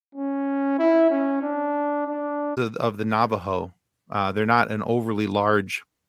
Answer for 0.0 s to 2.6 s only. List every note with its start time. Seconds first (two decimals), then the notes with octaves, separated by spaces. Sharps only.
0.15 C#4
0.79 E4
1.10 C#4
1.42 D4
2.07 D4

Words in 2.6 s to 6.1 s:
of, of the Navajo, uh, they're not an overly large